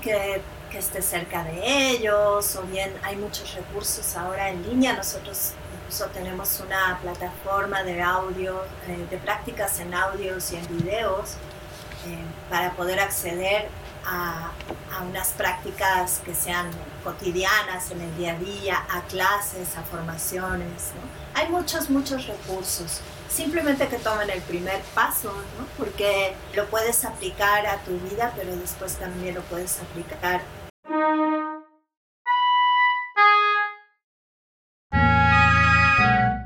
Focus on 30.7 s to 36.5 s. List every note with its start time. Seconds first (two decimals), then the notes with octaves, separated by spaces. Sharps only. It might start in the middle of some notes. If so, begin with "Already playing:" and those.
30.89 D#4
32.27 B5
33.17 G#4
34.93 E2 A2 A#3 C#4 G#5
35.31 D#6
35.98 B1 A#2 G#3 F#5